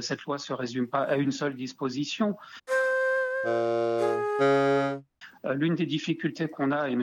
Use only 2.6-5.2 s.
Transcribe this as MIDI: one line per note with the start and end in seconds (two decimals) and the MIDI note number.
2.69 3.57 72
3.45 4.18 46
3.99 4.88 68
4.40 4.94 49